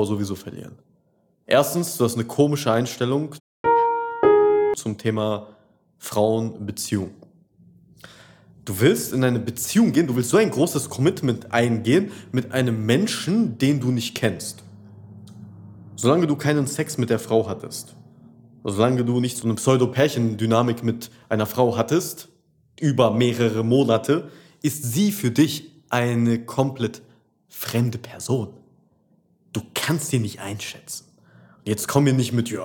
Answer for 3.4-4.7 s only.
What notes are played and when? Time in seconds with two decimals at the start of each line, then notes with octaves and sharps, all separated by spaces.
3.64 A#4
4.23 G#4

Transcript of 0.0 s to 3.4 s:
sowieso verlieren. Erstens, du hast eine komische Einstellung